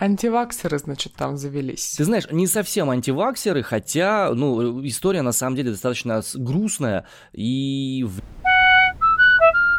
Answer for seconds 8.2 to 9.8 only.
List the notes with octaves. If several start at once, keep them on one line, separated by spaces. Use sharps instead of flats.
F#5
E6
F#6
E5
F6